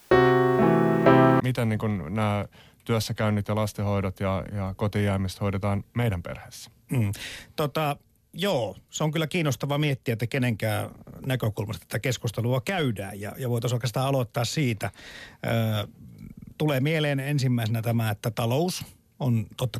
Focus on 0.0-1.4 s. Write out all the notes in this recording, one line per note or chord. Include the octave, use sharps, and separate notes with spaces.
C3 F#4
E3 A3
C3 E4 G4